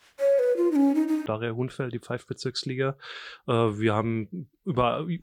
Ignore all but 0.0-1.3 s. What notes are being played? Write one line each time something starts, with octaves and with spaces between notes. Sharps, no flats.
C#5
B4
F4
D#4
C#4
D#4
D#4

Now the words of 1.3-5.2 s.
Daria Hunfeld, die Pfeifbezirksliga. Äh, wir haben über